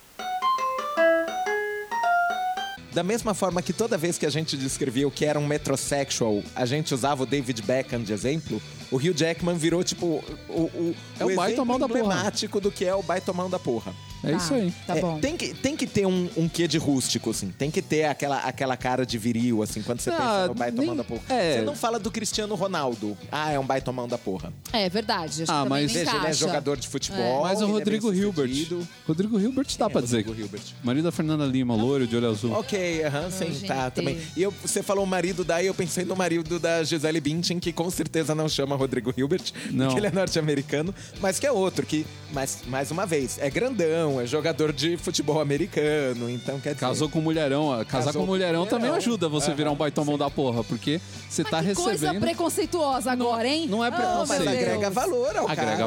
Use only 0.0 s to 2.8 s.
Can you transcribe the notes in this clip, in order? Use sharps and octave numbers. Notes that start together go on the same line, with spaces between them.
F#5
C6
C5
D5
E4
F#5
G#4
A#5
F5
F#5
G5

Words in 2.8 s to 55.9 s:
Da mesma forma que toda vez que a gente descrevia o que era um metrosexual, a gente usava o David Beckham de exemplo, o Hugh Jackman virou tipo o, o, É o baita exemplo mão da porra. emblemático do que é o baitomão da porra. É Tá, isso aí. Tá É, bom. Tem que, tem que ter um, um quê de rústico, assim. Tem que ter aquela, aquela cara de viril, assim, quando você Ah, pensa no baitomão nem- da porra. é. Você não fala do Cristiano Ronaldo. Ah, é um baitomão da porra. É verdade. Acho Ah, mas- Veja, ele é jogador de futebol. Mas o é Rodrigo bem Hilbert. Rodrigo Hilbert dá é pra dizer. Rodrigo Hilbert? Marido da Fernanda Lima, loiro, de olho azul. Ok, aham, sim, gente. tá, também. E eu, você falou o marido daí, eu pensei no marido da Gisele Bündchen, que com certeza não chama Rodrigo Hilbert, Não. porque ele é norte-americano, mas que é outro, que, mas, mais uma vez, é grandão, é jogador de futebol americano, então quer dizer... Casou com mulherão. Casar Casou com com mulherão mulherão. também ajuda você virar um baitomão da porra, porque você Mas tá que coisa recebendo. preconceituosa agora, hein? não é Ah, preconceito. Mas meu agrega valor ao Agrega cara.